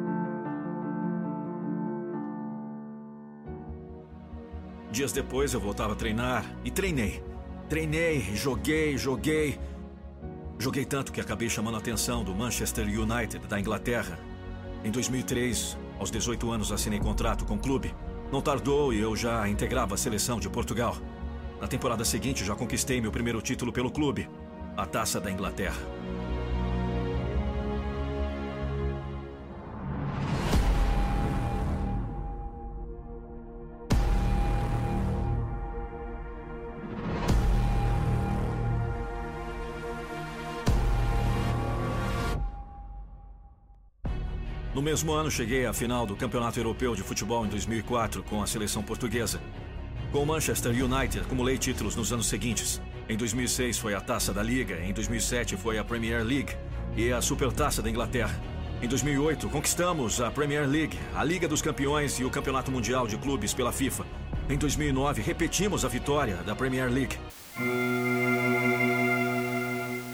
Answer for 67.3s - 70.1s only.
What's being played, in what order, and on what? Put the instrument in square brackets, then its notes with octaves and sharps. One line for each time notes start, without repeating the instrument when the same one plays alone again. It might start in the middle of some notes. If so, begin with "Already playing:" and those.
[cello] B2 F5